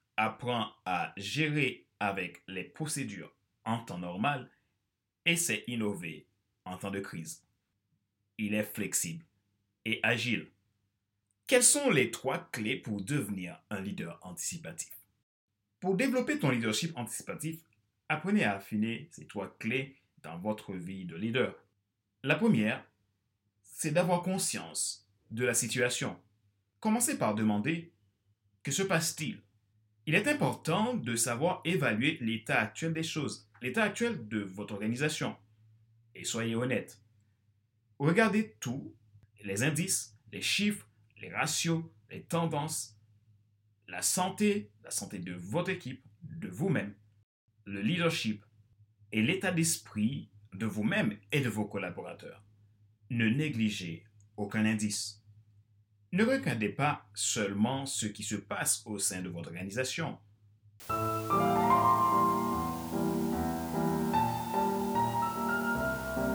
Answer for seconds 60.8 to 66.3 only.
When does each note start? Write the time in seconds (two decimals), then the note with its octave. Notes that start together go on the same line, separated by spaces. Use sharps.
60.89 A2 E6
61.30 E3 G3 A#3 D6
61.40 F5
61.48 G5
61.56 A5
61.63 A#5
61.70 A2 C6
62.12 E3 G3 A#3
62.52 E2
62.92 E3 G3 A#3
63.33 E2
63.73 E3 G3 A#3
64.14 A#2 A5
64.54 G3 A#3 A5
64.94 A#2 A#5
65.22 E6
65.35 G3 A#3
65.49 F6
65.75 C2
66.16 C3 G3 A#3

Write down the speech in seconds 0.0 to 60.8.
apprend à gérer avec les procédures en temps normal et c'est innover en temps de crise. Il est flexible et agile. Quelles sont les trois clés pour devenir un leader anticipatif? Pour développer ton leadership anticipatif, apprenez à affiner ces trois clés dans votre vie de leader. La première, c'est d'avoir conscience de la situation. Commencez par demander que se passe-t-il? Il est important de savoir évaluer l'état actuel des choses l'état actuel de votre organisation. Et soyez honnête. Regardez tout, les indices, les chiffres, les ratios, les tendances, la santé, la santé de votre équipe, de vous-même, le leadership et l'état d'esprit de vous-même et de vos collaborateurs. Ne négligez aucun indice. Ne regardez pas seulement ce qui se passe au sein de votre organisation.